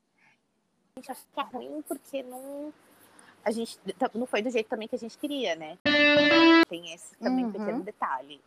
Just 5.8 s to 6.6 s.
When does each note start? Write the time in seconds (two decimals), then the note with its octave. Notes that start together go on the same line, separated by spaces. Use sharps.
5.86 D4
6.17 D4
6.31 E4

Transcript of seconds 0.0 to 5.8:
A gente acha que é ruim porque não a gente não foi do jeito também que a gente queria, né?